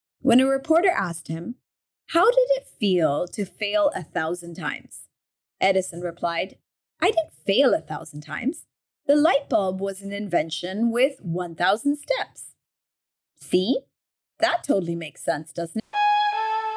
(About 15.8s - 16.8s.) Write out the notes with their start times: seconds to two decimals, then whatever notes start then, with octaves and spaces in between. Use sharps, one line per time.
15.93 G#5
16.35 A4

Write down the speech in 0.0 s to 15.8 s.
When a reporter asked him, How did it feel to fail a thousand times? Edison replied, I didn't fail a thousand times. The light bulb was an invention with 1,000 steps. See? That totally makes sense, doesn't